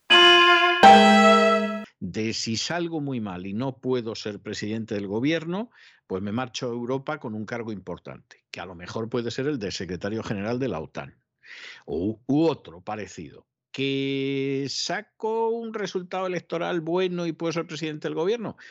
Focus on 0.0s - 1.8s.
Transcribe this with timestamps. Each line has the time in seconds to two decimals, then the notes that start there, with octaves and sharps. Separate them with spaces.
0.10 F4 G#6 D#7 F#7
0.83 G#3 A#4 E5 G5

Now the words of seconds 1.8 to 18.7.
de si salgo muy mal y no puedo ser presidente del gobierno, pues me marcho a Europa con un cargo importante, que a lo mejor puede ser el de secretario general de la OTAN u otro parecido que saco un resultado electoral bueno y puedo ser presidente del gobierno.